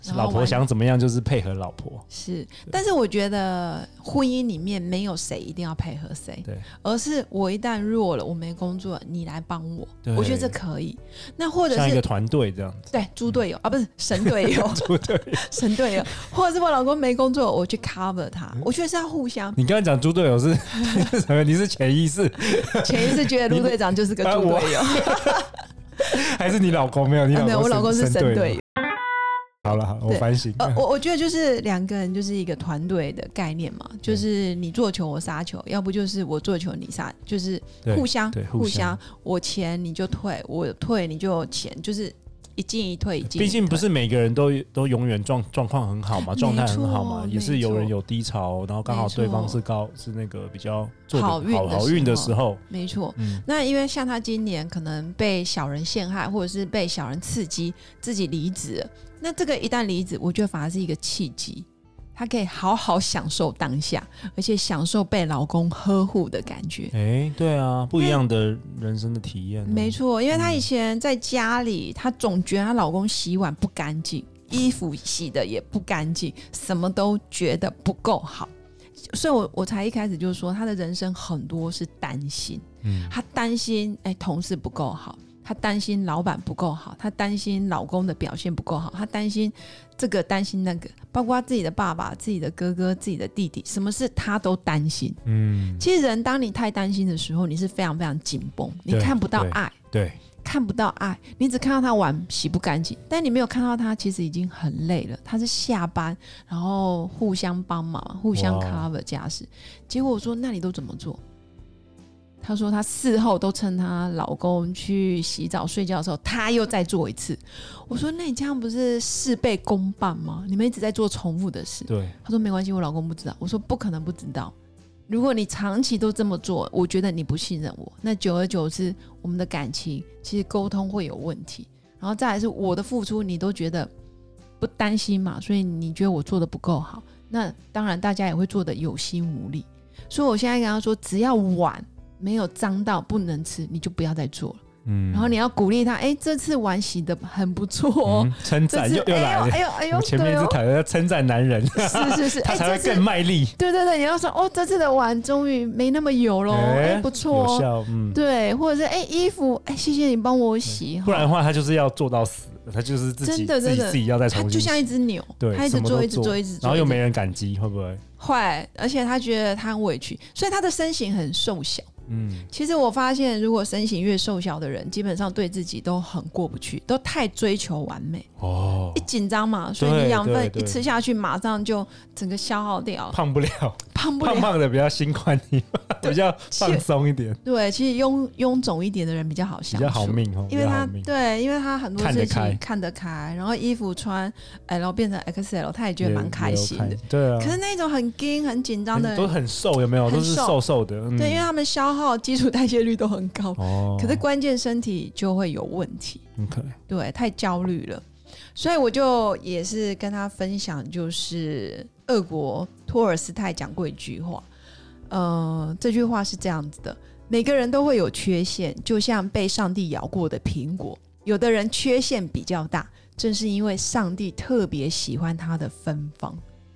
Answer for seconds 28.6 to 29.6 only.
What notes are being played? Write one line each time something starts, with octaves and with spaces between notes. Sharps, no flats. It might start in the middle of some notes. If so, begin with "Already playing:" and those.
C4
D4
G#4
B4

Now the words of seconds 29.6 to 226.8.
好了好了，我反省。呃，我我觉得就是两个人就是一个团队的概念嘛，就是你做球我杀球，要不就是我做球你杀，就是互相对互相，我钱你就退，我退你就有钱，就是。一进一退，一进。毕竟不是每个人都都永远状状况很好嘛，状态很好嘛，也是有人有低潮，然后刚好对方是高是那个比较做好运好运的时候，没错。嗯，那因为像他今年可能被小人陷害，或者是被小人刺激，自己离职，那这个一旦离职，我觉得反而是一个契机。她可以好好享受当下，而且享受被老公呵护的感觉。哎、欸，对啊，不一样的人生的体验、啊。没错，因为她以前在家里，她总觉得她老公洗碗不干净，衣服洗的也不干净，什么都觉得不够好。所以我我才一开始就说，她的人生很多是担心。嗯，她担心哎、欸，同事不够好。她担心老板不够好，她担心老公的表现不够好，她担心这个担心那个，包括自己的爸爸、自己的哥哥、自己的弟弟，什么事她都担心。嗯，其实人当你太担心的时候，你是非常非常紧绷，你看不到爱，对，对，看不到爱，你只看到他碗洗不干净，但你没有看到他其实已经很累了。他是下班，然后互相帮忙，互相 cover 家事。结果我说，那你都怎么做？她说，她事后都趁她老公去洗澡睡觉的时候，她又再做一次。我说，那你这样不是事倍功半吗？你们一直在做重复的事。对。她说没关系，我老公不知道。我说不可能不知道。如果你长期都这么做，我觉得你不信任我。那久而久之，我们的感情其实沟通会有问题。然后再来是我的付出，你都觉得不担心嘛？所以你觉得我做的不够好，那当然大家也会做的有心无力。所以我现在跟他说，只要碗。没有脏到不能吃，你就不要再做了。嗯，然后你要鼓励他，哎，这次碗洗的很不错哦，称赞又又来了，哎呦哎呦，前面是台要称赞男人，是是是， 他才会更卖力。对对对，你要说哦，这次的碗终于没那么油了，哎，不错，有效，嗯，对，或者是哎，衣服，哎，谢谢你帮我洗，不然的话他就是要做到死，他就是自己自己自己要再重新，就像一只牛，对，他一直做一直做。一直做，然后又没人感激，会不会？会，而且他觉得他很委屈，所以他的身形很瘦小。嗯，其实我发现，如果身形越瘦小的人，基本上对自己都很过不去，都太追求完美哦。一紧张嘛，所以你养分一吃下去，马上就整个消耗掉，胖不了，胖不，胖胖的比较心宽你比较放松一点。对，其实臃臃肿一点的人比较好相处，比较好命哦，因为他对，因为他很多事情看得开，然后衣服穿 L 变成 XL，他也觉得蛮开心的。对啊，可是那种很紧很紧张的人都很瘦，有没有？都是瘦瘦的。对，因为他们消耗基础代谢率都很高，可是关键身体就会有问题。对，太焦虑了，所以我就也是跟他分享，就是俄国托尔斯泰讲过一句话，呃，这句话是这样子的：每个人都会有缺陷，就像被上帝咬过的苹果，有的人缺陷比较大，正是因为上帝特别喜欢他的芬芳。